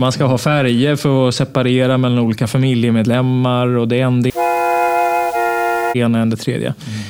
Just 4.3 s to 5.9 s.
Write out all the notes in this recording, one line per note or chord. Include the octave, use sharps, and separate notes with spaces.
F4 B4 F5 G#5
F4 A#4 F5 G#5